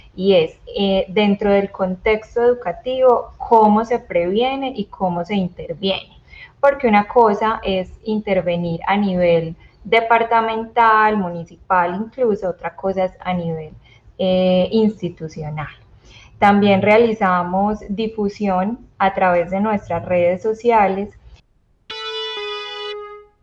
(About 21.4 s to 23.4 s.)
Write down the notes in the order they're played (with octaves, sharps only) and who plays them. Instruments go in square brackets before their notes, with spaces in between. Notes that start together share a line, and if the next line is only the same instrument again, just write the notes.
[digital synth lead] A4 [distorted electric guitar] B4
[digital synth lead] G#4